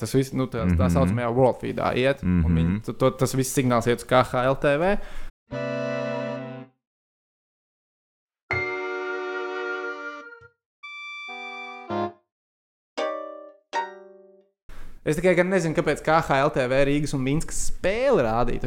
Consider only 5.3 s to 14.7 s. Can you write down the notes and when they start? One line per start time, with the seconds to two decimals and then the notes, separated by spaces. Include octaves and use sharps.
5.52 C3 A#3 C4 B4 D5 E5
8.51 D4 F#4 A#4 F6 C7
10.84 D6
11.28 B3 G4
11.90 G#2 D4 D#4 F4 G4
12.98 D#4 G4 C#5 D5
13.73 G3 F#4 A#5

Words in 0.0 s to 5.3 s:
Tas viss, nu, tā, tā Mhm. saucamajā World Feedā iet, mm -hmm. un viņi, Mhm. tu- to, tas viss signāls iet uz KHL TV.